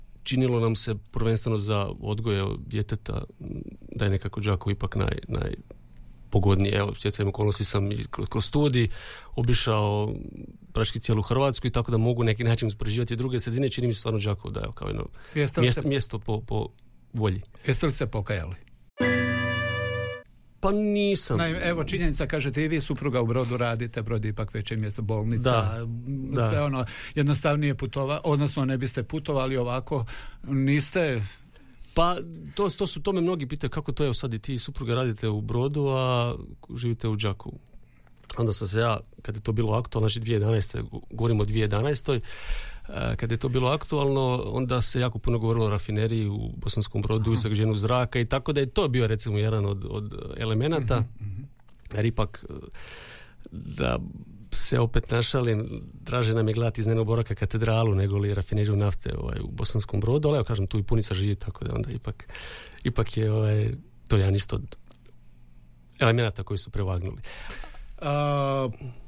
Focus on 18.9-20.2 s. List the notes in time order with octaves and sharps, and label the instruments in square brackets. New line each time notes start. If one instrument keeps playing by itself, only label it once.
[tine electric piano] F#2 A#2 [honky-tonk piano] B3 G#6 B6 [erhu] D5